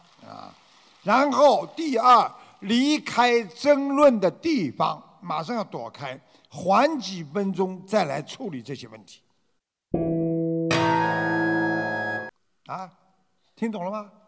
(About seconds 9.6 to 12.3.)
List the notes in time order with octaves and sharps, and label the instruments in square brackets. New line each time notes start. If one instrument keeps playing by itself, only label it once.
[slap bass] E3
[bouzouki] A2 C#3 A#5
[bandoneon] G#2 F#3 G#5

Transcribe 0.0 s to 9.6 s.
啊，然后第二，离开争论的地方，马上要躲开，缓几分钟再来处理这些问题，